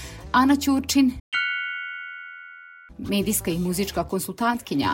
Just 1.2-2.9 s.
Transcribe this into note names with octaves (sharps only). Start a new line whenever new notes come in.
F6 F#6 B6 C#7 F7 G7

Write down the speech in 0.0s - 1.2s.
Ana Ćurčin,